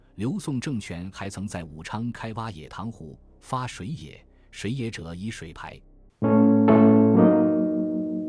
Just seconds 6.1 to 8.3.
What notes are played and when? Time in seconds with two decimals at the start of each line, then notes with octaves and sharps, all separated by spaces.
6.22 A2 A3 C#4 A4
6.68 A2 A3 C#4 A4
7.14 F#3 A#3 D#4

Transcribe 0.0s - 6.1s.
刘宋政权还曾在武昌开挖野塘湖。发水野，水野者以水排，